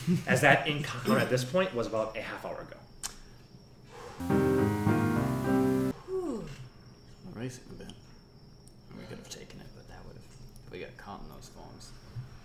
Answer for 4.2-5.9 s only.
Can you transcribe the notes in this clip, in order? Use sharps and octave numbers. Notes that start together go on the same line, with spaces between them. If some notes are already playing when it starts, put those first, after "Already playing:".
Already playing: F2
C3 D#3 G3
G#2
D#3 A#3 F4
C2
C3 G3 C4 G4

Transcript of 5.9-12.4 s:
Racing a bit. We could have taken it, but that would have. We got caught in those forms.